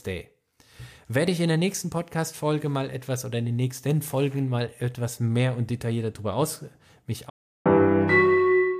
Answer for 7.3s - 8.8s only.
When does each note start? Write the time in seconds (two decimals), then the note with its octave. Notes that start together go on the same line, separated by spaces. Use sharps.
7.66 G2 E3
8.09 F#4 B6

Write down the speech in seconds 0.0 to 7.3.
Day. Werde ich in der nächsten Podcast-Folge mal etwas oder in den nächsten Folgen mal etwas mehr und detaillierter darüber aus, mich